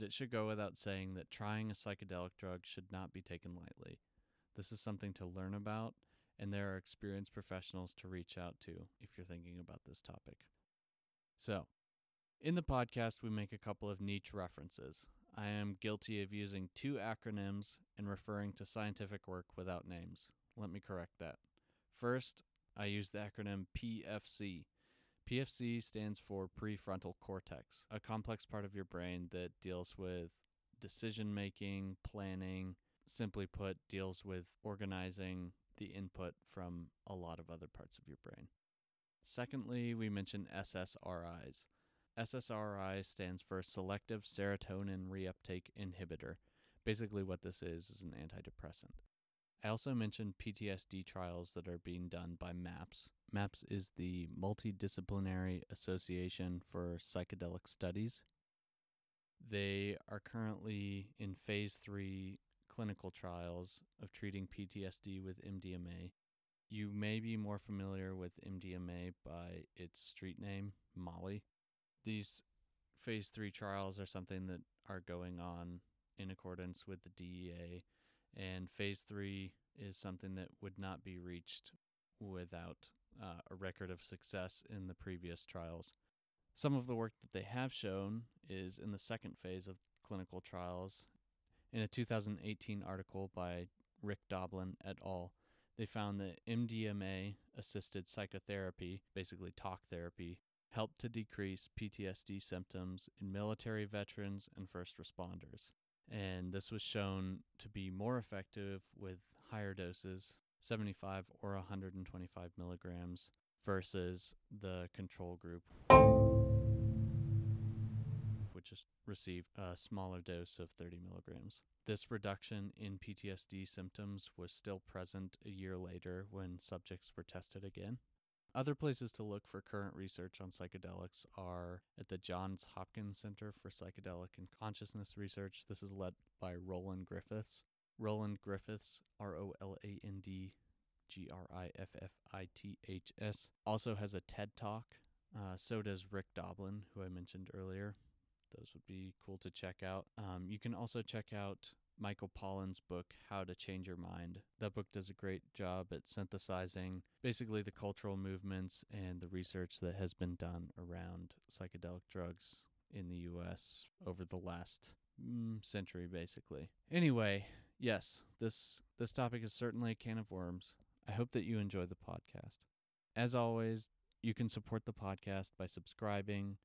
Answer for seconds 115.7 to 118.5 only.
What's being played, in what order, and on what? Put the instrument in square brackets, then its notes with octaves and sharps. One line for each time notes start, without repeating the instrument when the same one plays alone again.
[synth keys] G#1 C#2 A2 [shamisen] C4 D#4 A4